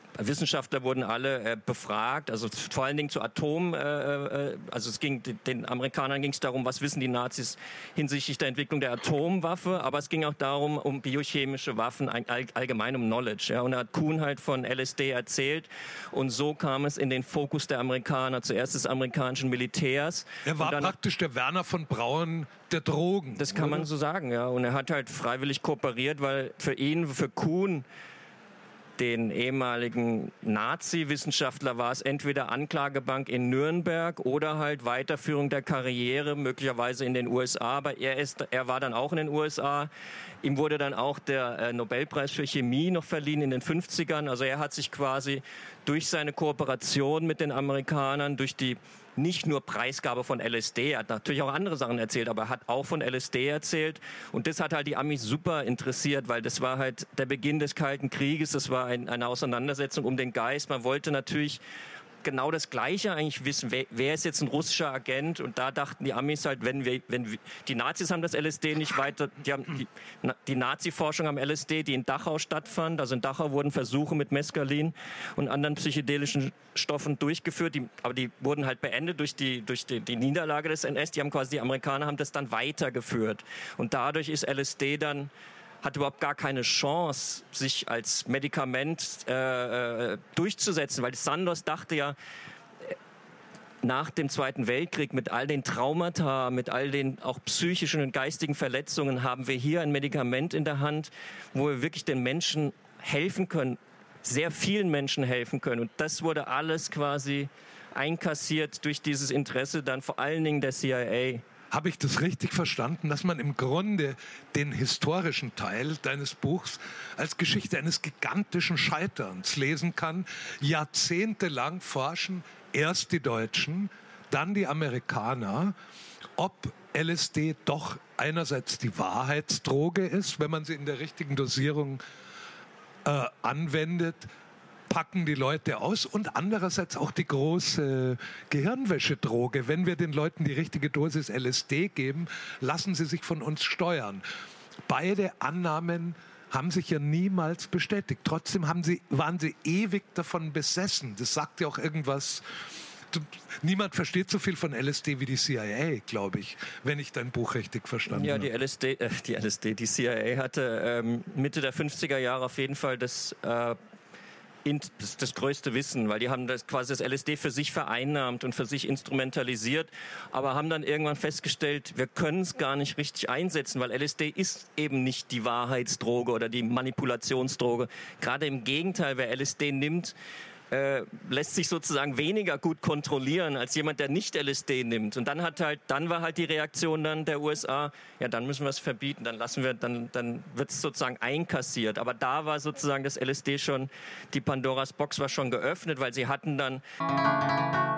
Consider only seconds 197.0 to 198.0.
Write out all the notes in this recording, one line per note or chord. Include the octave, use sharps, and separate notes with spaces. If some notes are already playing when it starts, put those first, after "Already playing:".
Already playing: E3 C#4
C#3
E4
A3 D4
C#3
E4
E3
A3 F#4